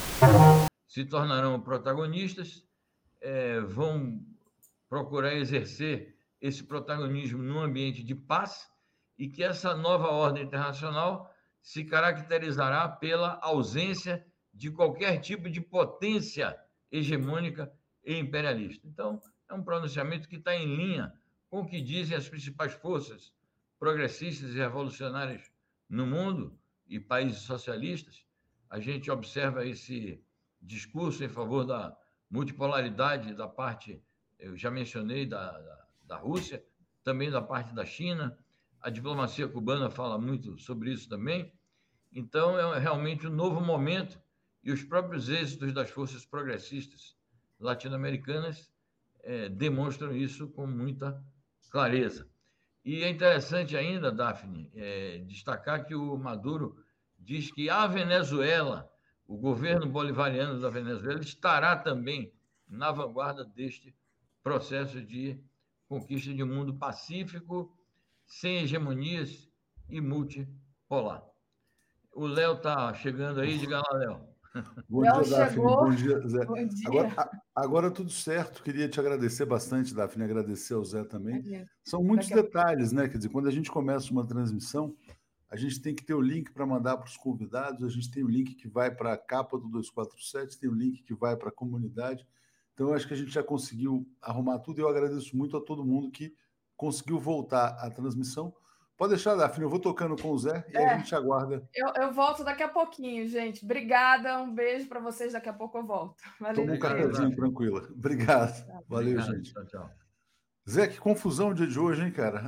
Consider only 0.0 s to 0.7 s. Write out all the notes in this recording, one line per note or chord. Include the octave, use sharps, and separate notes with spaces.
C3
A2
G#2
D#3